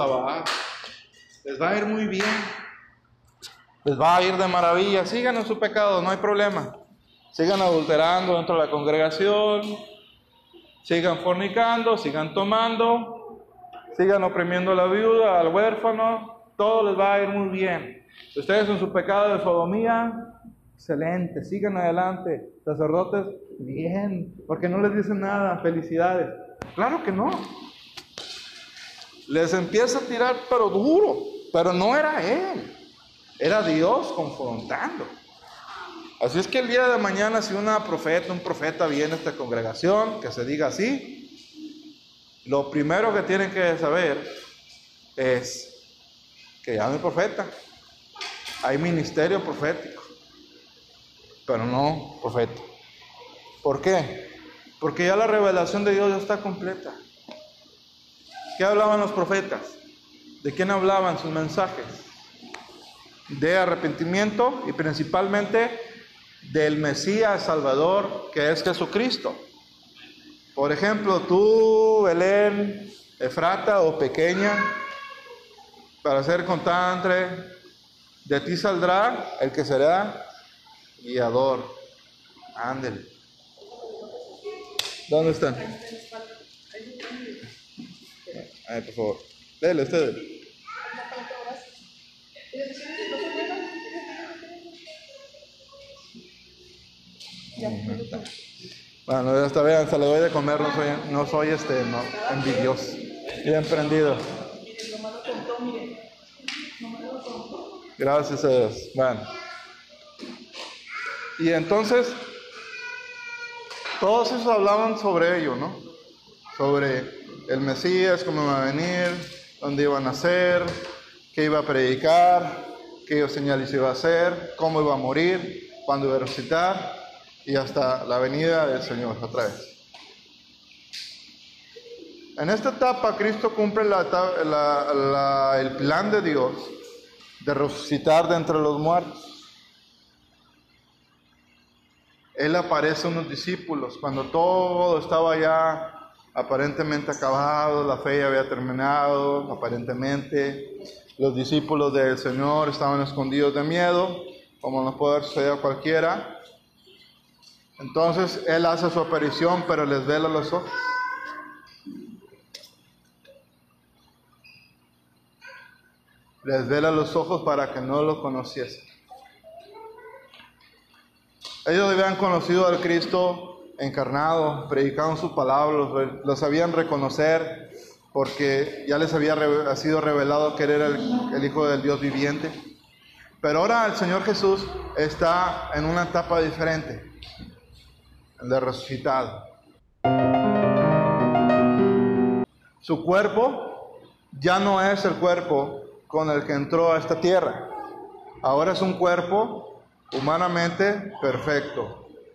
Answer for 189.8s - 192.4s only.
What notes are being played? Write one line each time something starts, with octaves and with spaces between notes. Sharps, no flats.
C3 F5
D#5
C3
F5
G#3
D#5
C3 D5
D#3 D5
D#5
D#3 D5
B2 D#5
B2 F5
D#5
B2
G3
B2
B2